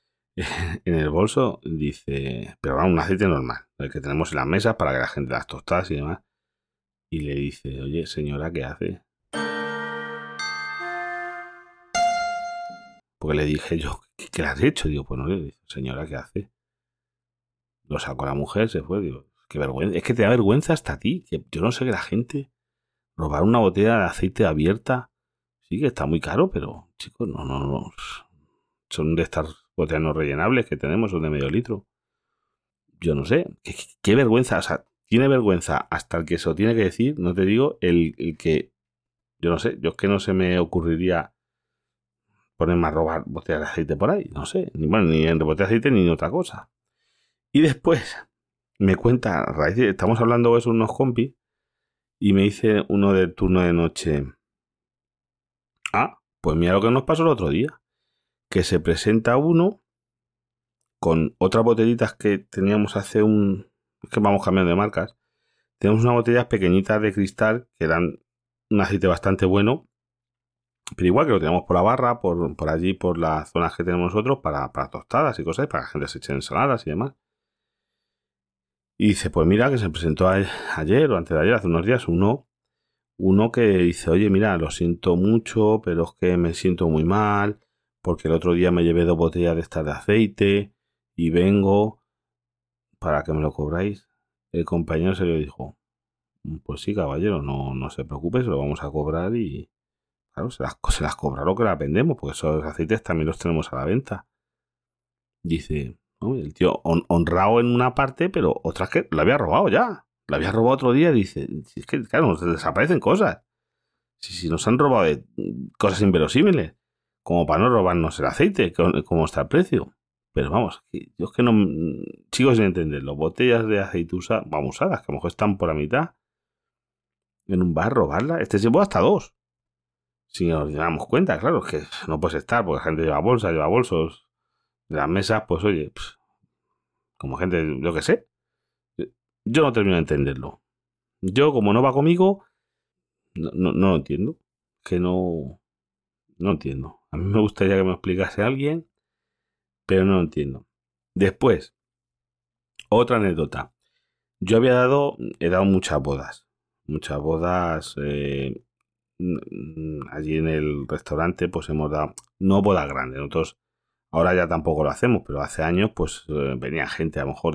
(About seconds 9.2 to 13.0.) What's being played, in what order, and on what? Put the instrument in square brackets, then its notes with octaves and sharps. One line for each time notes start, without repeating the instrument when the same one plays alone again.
[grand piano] D3 A3 D4 [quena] A#4 [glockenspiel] D6 G6 G7
[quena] A5 [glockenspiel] D#6 G6 C7
[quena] F4
[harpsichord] F5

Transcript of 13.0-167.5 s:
Porque le dije yo, ¿qué, le has hecho? Digo, pues no, le dice, señora, ¿qué hace? Lo sacó la mujer, se fue, digo, qué vergüenza. Es que te da vergüenza hasta a ti. Que yo no sé que la gente robar una botella de aceite abierta, sí que está muy caro, pero chicos, no, no, no. Son de estas botellas no rellenables que tenemos, son de medio litro. Yo no sé, qué, vergüenza, o sea, tiene vergüenza hasta el que se lo tiene que decir, no te digo, el, el que, yo no sé, yo es que no se me ocurriría ponerme a robar botellas de aceite por ahí, no sé, ni, bueno, ni en botellas de aceite ni en otra cosa. Y después me cuenta, raíz estamos hablando de unos compis, y me dice uno del turno de noche, ah, pues mira lo que nos pasó el otro día, que se presenta uno con otras botellitas que teníamos hace un, es que vamos cambiando de marcas, tenemos unas botellas pequeñitas de cristal que dan un aceite bastante bueno pero igual que lo tenemos por la barra, por, por allí, por las zonas que tenemos nosotros, para, para tostadas y cosas, para que la gente se eche ensaladas y demás. Y dice, pues mira, que se presentó ayer o antes de ayer, hace unos días, uno, uno que dice, oye, mira, lo siento mucho, pero es que me siento muy mal, porque el otro día me llevé dos botellas de estas de aceite y vengo para que me lo cobráis. El compañero se le dijo, pues sí, caballero, no, no se preocupe, se lo vamos a cobrar y, Claro, se las, se las cobra lo que las vendemos, porque esos aceites también los tenemos a la venta. Dice, el tío honrado en una parte, pero otras que lo había robado ya. Lo había robado otro día. Dice, es que, claro, nos desaparecen cosas. Si, si nos han robado de cosas inverosímiles, como para no robarnos el aceite, como está el precio. Pero vamos, yo es que no sigo sin entenderlo. Botellas de aceite vamos, usadas, que a lo mejor están por la mitad. En un bar robarla. Este llevó hasta dos si nos damos cuenta, claro, que no puedes estar porque la gente lleva bolsas, lleva bolsos. Las mesas, pues oye, como gente, yo que sé. Yo no termino de entenderlo. Yo, como no va conmigo, no, no, lo entiendo. Que no, no entiendo. A mí me gustaría que me explicase alguien, pero no lo entiendo. Después, otra anécdota. Yo había dado, he dado muchas bodas. Muchas bodas. Eh, allí en el restaurante pues hemos dado, no boda grande, nosotros ahora ya tampoco lo hacemos, pero hace años pues eh, venía gente a lo mejor